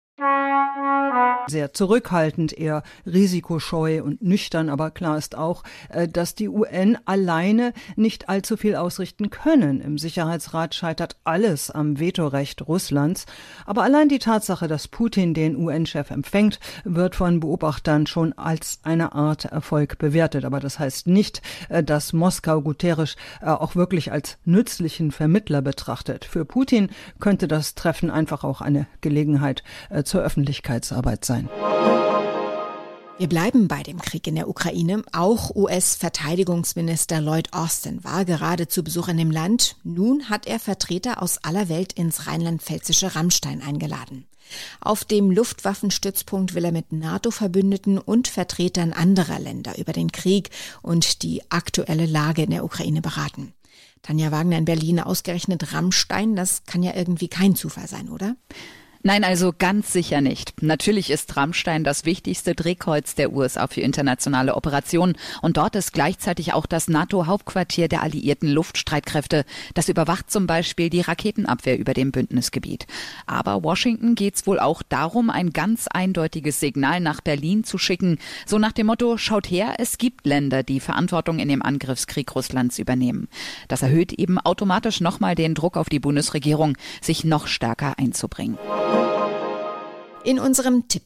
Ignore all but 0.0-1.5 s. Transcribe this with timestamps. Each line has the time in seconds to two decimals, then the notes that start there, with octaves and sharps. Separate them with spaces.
0.21 C#4
0.77 C#4
1.11 B3